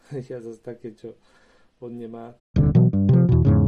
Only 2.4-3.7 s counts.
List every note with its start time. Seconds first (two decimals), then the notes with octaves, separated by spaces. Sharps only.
2.56 D#1 C2 D3
2.75 B2 E3 F#3
2.93 G2
3.09 C3 F3
3.29 E2 B2
3.45 E2 G#2 C#3